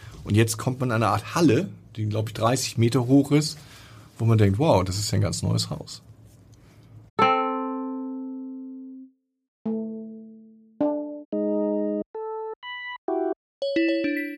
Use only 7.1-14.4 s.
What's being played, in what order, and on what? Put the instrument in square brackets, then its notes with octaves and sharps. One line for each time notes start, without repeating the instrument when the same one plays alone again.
[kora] C4 A4
[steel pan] A3
D4
[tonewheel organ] G#3 D#4
A4
B5
E4 F#4 G4
[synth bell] C#5
E4
C#5
D4
B6